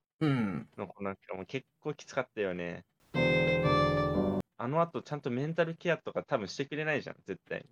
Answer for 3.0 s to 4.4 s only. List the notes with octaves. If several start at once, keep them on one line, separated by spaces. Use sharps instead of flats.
E1 E2 D3 C5
E1 E2 D3 D5
G1 G2 F#3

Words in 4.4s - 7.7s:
あの後、ちゃんとメンタルケアとか多分してくれないじゃん、絶対。